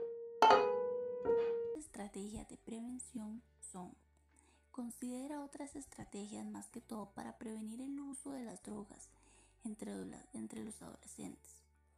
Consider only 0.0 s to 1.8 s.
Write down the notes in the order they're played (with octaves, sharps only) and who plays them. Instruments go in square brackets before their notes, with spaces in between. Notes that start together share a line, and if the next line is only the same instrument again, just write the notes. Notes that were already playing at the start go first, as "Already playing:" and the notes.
Already playing: [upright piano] A#4
[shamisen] A4
[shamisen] G#4 [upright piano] B4
[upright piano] A#4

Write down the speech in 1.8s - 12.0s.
estrategias de prevención son Considera otras estrategias más que todo para prevenir el uso de las drogas entre, los adolescentes,